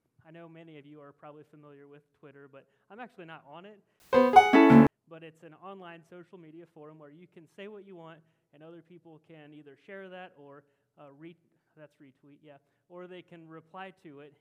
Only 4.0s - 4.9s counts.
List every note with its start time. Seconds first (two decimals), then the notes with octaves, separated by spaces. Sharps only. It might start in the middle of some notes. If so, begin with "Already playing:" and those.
4.13 B3 C5
4.33 G#4 F#5
4.53 C#4 E4 A4
4.70 D2 A#3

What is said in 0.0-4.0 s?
I know many of you are probably familiar with Twitter, but I'm actually not on it.